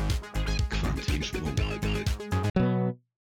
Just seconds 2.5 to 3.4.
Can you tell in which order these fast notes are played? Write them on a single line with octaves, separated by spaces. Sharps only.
F#3 B2 B3